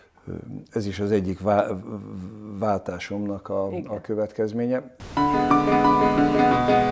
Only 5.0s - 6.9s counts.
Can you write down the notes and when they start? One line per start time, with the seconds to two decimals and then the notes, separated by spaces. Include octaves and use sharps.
5.17 D3 B5
5.33 G#3 B3
5.50 D3 D6
5.67 G#3 B3
5.84 D3 B5
6.01 G#3 B3
6.18 D3
6.35 G#3 B3
6.51 B2
6.68 G#3 B3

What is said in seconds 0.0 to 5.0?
ez is az egyik váltásomnak a, a következménye.